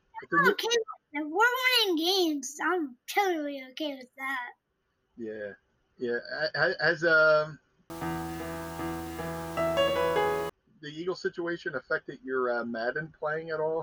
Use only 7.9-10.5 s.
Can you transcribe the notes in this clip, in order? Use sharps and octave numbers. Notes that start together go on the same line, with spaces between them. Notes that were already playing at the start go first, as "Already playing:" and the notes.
Already playing: E2 E3
E2
E3
E2
E3
E2 E5
C#5
C#5
E3 B4
G#4